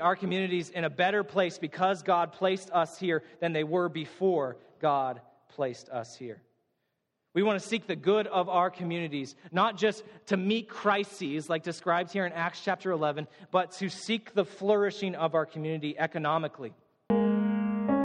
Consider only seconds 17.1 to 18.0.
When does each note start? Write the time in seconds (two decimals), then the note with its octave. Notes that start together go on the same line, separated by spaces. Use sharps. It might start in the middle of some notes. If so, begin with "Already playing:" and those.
Already playing: G#3 A#3
17.88 C#4